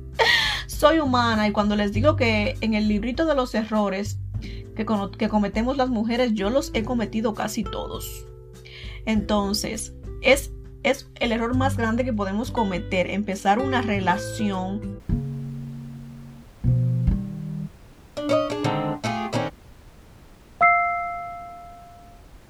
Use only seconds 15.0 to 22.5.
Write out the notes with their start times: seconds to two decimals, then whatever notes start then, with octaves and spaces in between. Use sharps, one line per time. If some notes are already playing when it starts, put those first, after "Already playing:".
15.09 C#3 A#3
16.64 B2 F3
17.07 D#3 G3
18.17 D4
18.29 C#4 C#5 D#5
18.50 D4 G#4
18.64 D3 D#3 G#3 C4
19.04 A3 F4 G4 G#4
19.33 D3 D#3 C4 C#4
20.61 F5 E6 C7